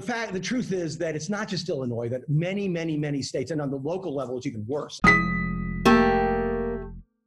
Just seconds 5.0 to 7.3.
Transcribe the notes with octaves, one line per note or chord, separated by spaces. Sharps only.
F1 F3 G#3 D#6 B6
A3 A#3 G4